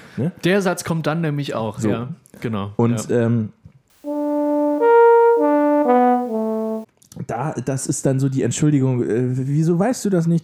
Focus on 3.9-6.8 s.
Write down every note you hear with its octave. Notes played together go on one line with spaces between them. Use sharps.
D4
A#4
D4
B3
A3